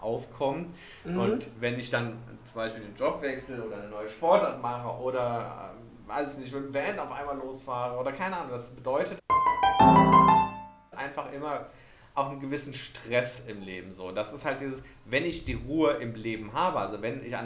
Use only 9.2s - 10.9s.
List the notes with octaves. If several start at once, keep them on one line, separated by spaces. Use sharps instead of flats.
C6
B5
G5
A1 A2 G3 C4 A5
B5
C6
A5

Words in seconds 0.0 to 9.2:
aufkommt. Mhm. Und wenn ich dann zum Beispiel den Job wechsle oder eine neue Sportart mache oder, äh, weiß ich nicht, mit dem Van auf einmal losfahre oder keine Ahnung, das bedeutet